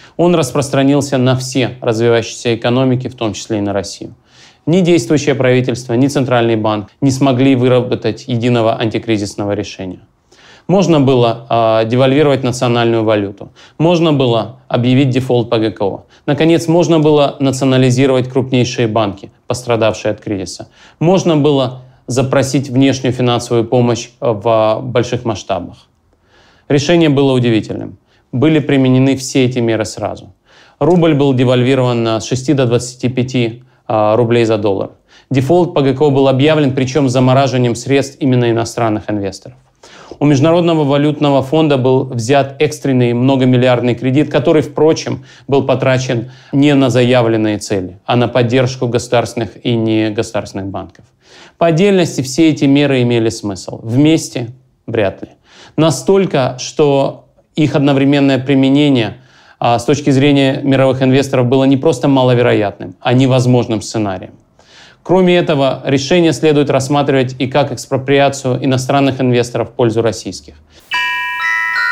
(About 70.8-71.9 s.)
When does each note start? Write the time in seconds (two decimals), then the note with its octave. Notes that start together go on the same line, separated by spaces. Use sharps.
70.91 B5 G#6 A#6 D7 E7 F#7
71.40 E6 A#6 B6
71.74 F6 F#6 A#6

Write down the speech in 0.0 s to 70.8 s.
Он распространился на все развивающиеся экономики, в том числе и на Россию. Ни действующее правительство, ни Центральный банк не смогли выработать единого антикризисного решения. Можно было э, девальвировать национальную валюту. Можно было объявить дефолт по ГКО. Наконец, можно было национализировать крупнейшие банки, пострадавшие от кризиса. Можно было запросить внешнюю финансовую помощь в больших масштабах. Решение было удивительным. Были применены все эти меры сразу. Рубль был девальвирован на 6 до 25 э, рублей за доллар. Дефолт по ГКО был объявлен, причем с замораживанием средств именно иностранных инвесторов. У Международного валютного фонда был взят экстренный многомиллиардный кредит, который, впрочем, был потрачен не на заявленные цели, а на поддержку государственных и негосударственных банков. По отдельности все эти меры имели смысл. Вместе вряд ли. Настолько, что их одновременное применение а, с точки зрения мировых инвесторов было не просто маловероятным, а невозможным сценарием. Кроме этого, решение следует рассматривать и как экспроприацию иностранных инвесторов в пользу российских.